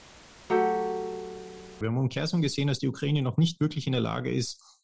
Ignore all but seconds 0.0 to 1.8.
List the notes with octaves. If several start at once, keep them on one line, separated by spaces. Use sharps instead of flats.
F#3 A3 G4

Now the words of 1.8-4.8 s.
Wir haben um Kherson gesehen, dass die Ukraine noch nicht wirklich in der Lage ist,